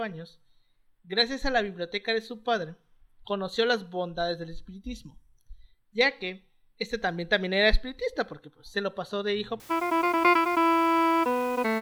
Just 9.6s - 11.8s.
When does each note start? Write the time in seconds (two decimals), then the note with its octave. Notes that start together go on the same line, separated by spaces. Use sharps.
9.70 E4
9.81 F4
9.91 E4
10.03 F4
10.13 E4
10.24 F4
10.35 E4
10.45 F4
10.56 E4
11.26 B3
11.57 B3
11.64 A3